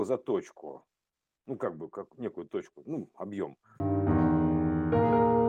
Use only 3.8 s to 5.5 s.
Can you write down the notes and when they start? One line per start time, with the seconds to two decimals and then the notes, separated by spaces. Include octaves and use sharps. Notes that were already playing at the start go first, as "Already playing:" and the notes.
Already playing: G2 D#3
4.06 E2 D#3
4.92 A#2 A#4
5.03 G#4
5.13 A#4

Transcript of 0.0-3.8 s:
за точку ну, как бы, как некую точку, ну, объем.